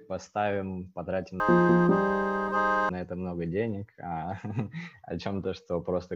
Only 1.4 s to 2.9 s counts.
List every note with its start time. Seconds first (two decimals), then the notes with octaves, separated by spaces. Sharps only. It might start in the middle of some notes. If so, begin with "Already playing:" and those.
Already playing: D#4 G#4 C5
1.48 F3
1.69 F3
1.89 G3 D#4 G#4 C5
2.51 D#4 G#4 C5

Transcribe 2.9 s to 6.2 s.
на это много денег, а о чем-то, что просто